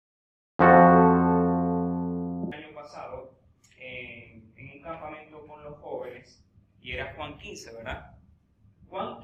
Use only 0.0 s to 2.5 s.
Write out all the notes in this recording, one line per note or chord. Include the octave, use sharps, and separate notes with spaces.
F2 F3 F#4 A4